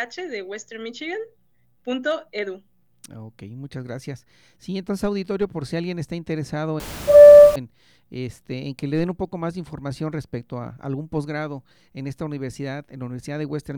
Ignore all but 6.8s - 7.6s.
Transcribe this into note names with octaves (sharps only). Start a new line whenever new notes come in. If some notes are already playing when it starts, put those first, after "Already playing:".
D5